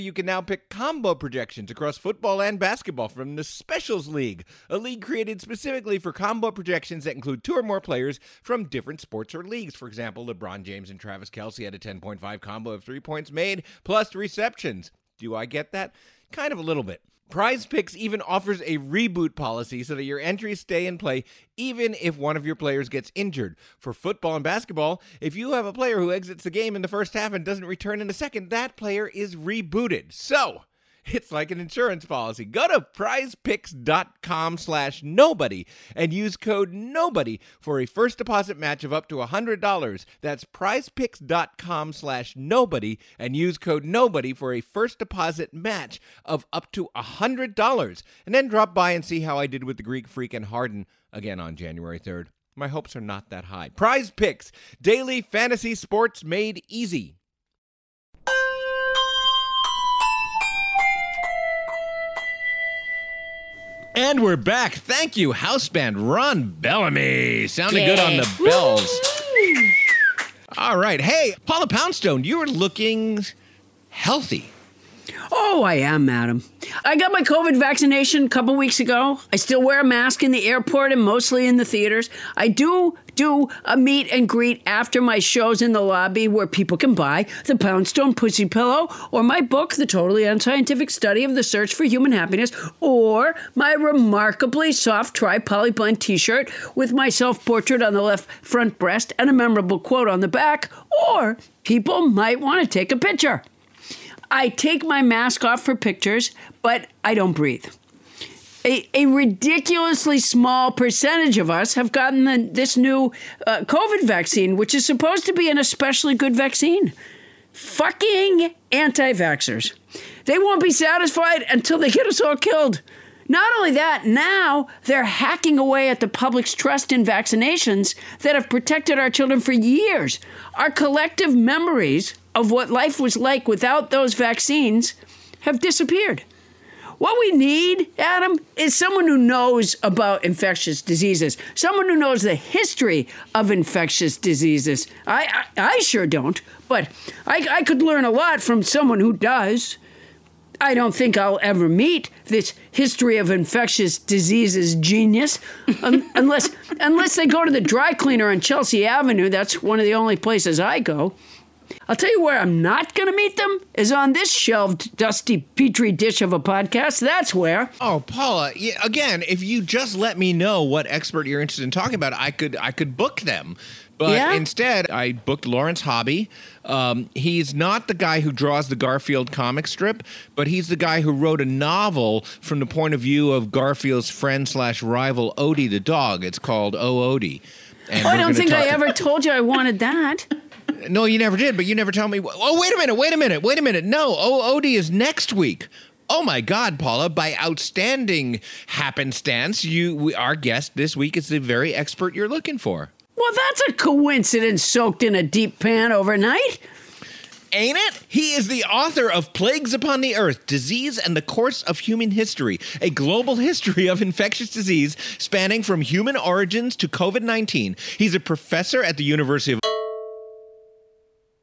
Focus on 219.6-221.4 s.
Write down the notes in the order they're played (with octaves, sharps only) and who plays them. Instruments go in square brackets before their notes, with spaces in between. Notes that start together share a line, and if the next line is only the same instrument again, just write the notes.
[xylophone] A4 D#5 E5 C#6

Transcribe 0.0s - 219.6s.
you can now pick combo projections across football and basketball from the Specials League, a league created specifically for combo projections that include two or more players from different sports or leagues. For example, LeBron James and Travis Kelce had a 10.5 combo of three points made plus receptions. Do I get that? Kind of a little bit. Prize Picks even offers a reboot policy so that your entries stay in play even if one of your players gets injured. For football and basketball, if you have a player who exits the game in the first half and doesn't return in the second, that player is rebooted. So, it's like an insurance policy. Go to prizepicks.com slash nobody and use code nobody for a first deposit match of up to $100. That's prizepicks.com slash nobody and use code nobody for a first deposit match of up to $100. And then drop by and see how I did with the Greek Freak and Harden again on January 3rd. My hopes are not that high. Prize Picks, daily fantasy sports made easy. And we're back. Thank you, house band Ron Bellamy. Sounded good on the bells. All right. Hey, Paula Poundstone, you are looking healthy. Oh, I am, madam. I got my COVID vaccination a couple weeks ago. I still wear a mask in the airport and mostly in the theaters. I do do a meet and greet after my shows in the lobby where people can buy the Poundstone Pussy Pillow or my book, The Totally Unscientific Study of the Search for Human Happiness, or my remarkably soft tri polyblend t shirt with my self portrait on the left front breast and a memorable quote on the back, or people might want to take a picture. I take my mask off for pictures, but I don't breathe. A, a ridiculously small percentage of us have gotten the, this new uh, COVID vaccine, which is supposed to be an especially good vaccine. Fucking anti vaxxers. They won't be satisfied until they get us all killed. Not only that, now they're hacking away at the public's trust in vaccinations that have protected our children for years. Our collective memories of what life was like without those vaccines have disappeared. What we need, Adam, is someone who knows about infectious diseases, someone who knows the history of infectious diseases. I, I, I sure don't, but I, I could learn a lot from someone who does. I don't think I'll ever meet this history of infectious diseases genius un- unless unless they go to the dry cleaner on Chelsea Avenue. That's one of the only places I go. I'll tell you where I'm not going to meet them is on this shelved, dusty petri dish of a podcast. That's where. Oh, Paula, again, if you just let me know what expert you're interested in talking about, I could I could book them. But Yeah? instead, I booked Lawrence Hobby. Um, he's not the guy who draws the Garfield comic strip, but he's the guy who wrote a novel from the point of view of Garfield's friend slash rival Odie the dog. It's called Oh Odie. And Oh, I don't think I ever told you I wanted that. No, you never did, but you never tell me. Oh, wait a minute, wait a minute, wait a minute. No, Odie is next week. Oh my God, Paula! By outstanding happenstance, you we, our guest this week is the very expert you're looking for. Well, that's a coincidence soaked in a deep pan overnight. Ain't it? He is the author of Plagues Upon the Earth Disease and the Course of Human History, a global history of infectious disease spanning from human origins to COVID 19. He's a professor at the University of